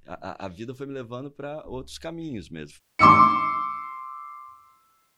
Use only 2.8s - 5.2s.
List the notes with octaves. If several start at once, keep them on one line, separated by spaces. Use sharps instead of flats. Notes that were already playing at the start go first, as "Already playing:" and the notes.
C6 D6 E6 C#7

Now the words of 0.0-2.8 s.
A, a vida foi me levando para outros caminhos mesmo.